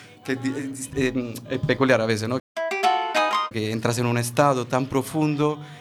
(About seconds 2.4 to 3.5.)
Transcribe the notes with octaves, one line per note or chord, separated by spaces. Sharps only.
E4
G4
F4 F#4 A4 F#5
D#4 B4 G#5 D#6
A#4 C6 D#6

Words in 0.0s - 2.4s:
Que es, eh, es peculiar a veces, ¿no?